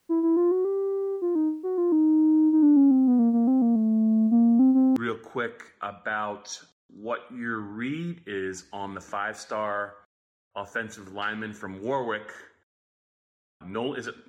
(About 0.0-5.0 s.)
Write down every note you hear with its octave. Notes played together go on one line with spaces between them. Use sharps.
E4
E4
F4
F#4
G4
F4
D#4
F#4
F4
D#4
D#4
D4
C#4
C4
B3
A#3
A#3
C4
A#3
A3
A#3
C4
C4